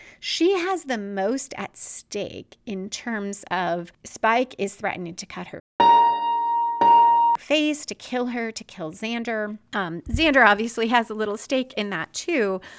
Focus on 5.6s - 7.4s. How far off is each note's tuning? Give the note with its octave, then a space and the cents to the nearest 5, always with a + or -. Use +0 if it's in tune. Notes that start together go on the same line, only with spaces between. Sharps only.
A#5 +10
A#5 +10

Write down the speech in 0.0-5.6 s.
She has the most at stake in terms of Spike is threatening to cut her